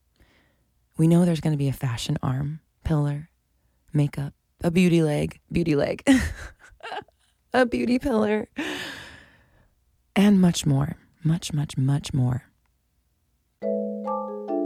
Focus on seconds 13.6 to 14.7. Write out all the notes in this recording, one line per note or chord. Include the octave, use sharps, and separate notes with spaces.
G#3 A4 B4 C#5 E5
C5 G#5 A5 D6
G#4
D4 F4 A4 E5 G5